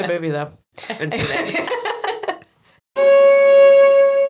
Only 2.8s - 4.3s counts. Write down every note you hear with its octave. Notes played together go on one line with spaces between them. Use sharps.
C#5